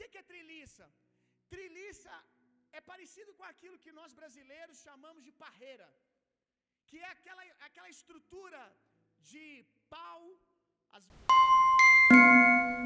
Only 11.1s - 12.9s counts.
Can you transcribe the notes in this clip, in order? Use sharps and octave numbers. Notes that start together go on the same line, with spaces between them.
C6
C7
B3 C#7